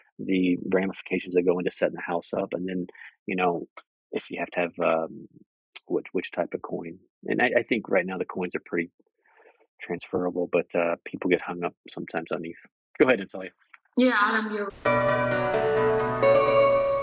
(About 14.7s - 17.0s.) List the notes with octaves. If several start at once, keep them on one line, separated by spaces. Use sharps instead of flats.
B2 D5
B2
F#3
A3
B2
B2
A3 C#5
D5
B2 C#5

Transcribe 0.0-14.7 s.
the ramifications that go into setting the house up, and then you know if you have to have um, which which type of coin. And I, I think right now the coins are pretty transferable, but uh, people get hung up sometimes on ETH. Go ahead and tell you. Yeah, Adam, you're